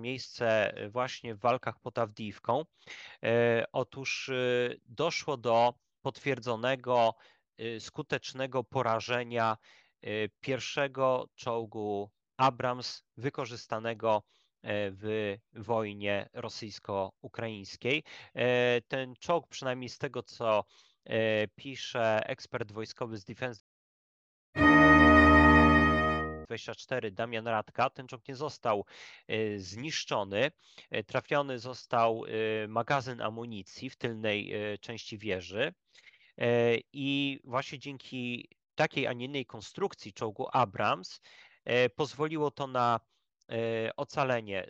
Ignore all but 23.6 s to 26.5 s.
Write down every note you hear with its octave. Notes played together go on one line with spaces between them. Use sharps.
D#2 D4 D#5